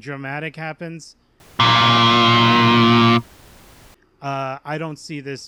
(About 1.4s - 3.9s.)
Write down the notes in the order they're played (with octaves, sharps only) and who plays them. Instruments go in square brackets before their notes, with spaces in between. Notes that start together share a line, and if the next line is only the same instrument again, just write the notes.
[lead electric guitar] B1 A#2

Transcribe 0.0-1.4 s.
dramatic happens,